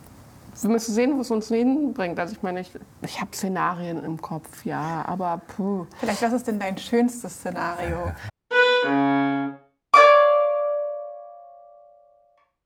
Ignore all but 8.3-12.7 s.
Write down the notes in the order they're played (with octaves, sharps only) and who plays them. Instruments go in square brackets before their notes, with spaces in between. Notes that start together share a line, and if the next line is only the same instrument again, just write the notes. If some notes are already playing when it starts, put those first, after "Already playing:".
[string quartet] B4
C#3
[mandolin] C#5 D5 F5 D6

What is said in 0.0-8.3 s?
wir müssen sehen, wo es uns hinbringt. Also ich meine, ich, ich habe Szenarien im Kopf, ja, aber puh. Vielleicht, was ist denn dein schönstes Szenario,